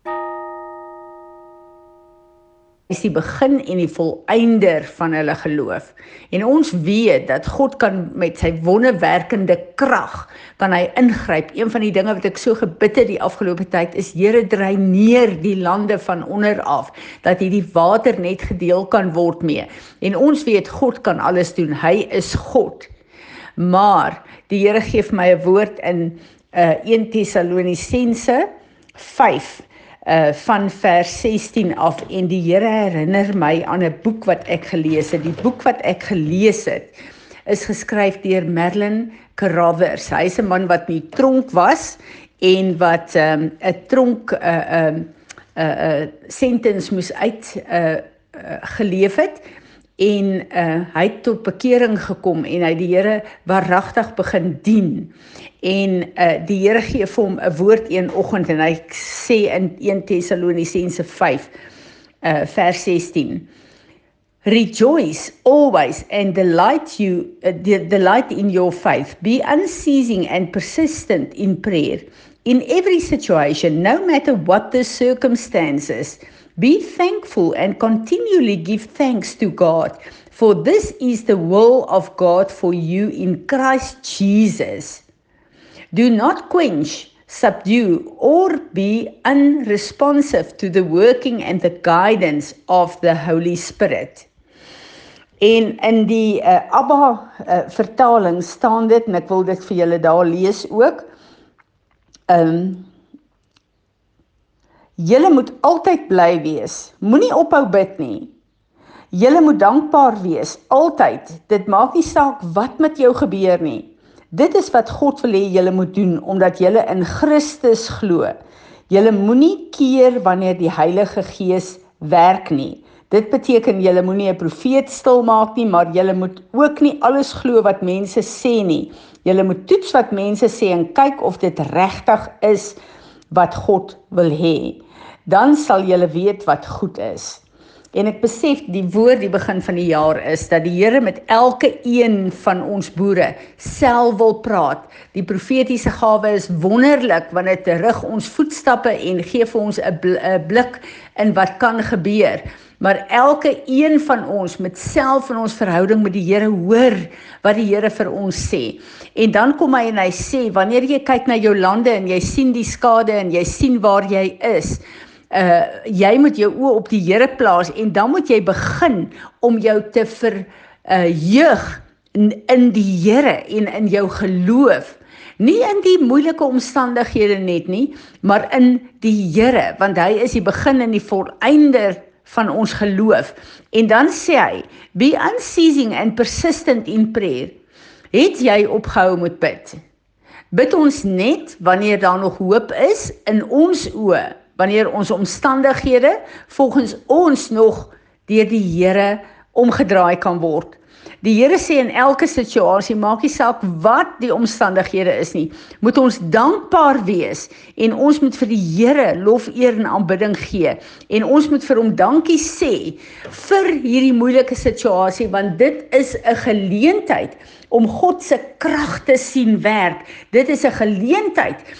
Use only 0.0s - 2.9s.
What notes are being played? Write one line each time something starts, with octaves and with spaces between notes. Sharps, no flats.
F4 D#5 G#5 A#5 D#6 A#6